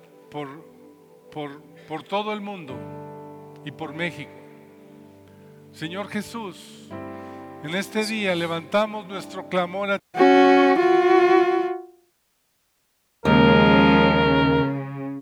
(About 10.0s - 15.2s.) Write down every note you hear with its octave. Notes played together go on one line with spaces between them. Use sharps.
C#4 F#4
F4 F#4
D#2 C#3 F3 G#3 A#4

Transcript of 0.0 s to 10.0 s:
por, por, por todo el mundo y por México. Señor Jesús, en este día levantamos nuestro clamor a